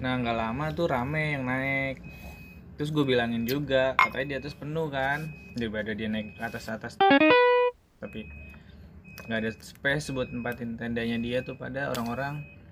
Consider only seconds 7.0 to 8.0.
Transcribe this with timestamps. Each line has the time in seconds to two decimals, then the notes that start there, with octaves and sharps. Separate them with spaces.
7.01 G4
7.10 C#4
7.20 D#4
7.30 B4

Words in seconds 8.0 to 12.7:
tapi nggak ada space buat tempatin tendanya dia tuh pada orang-orang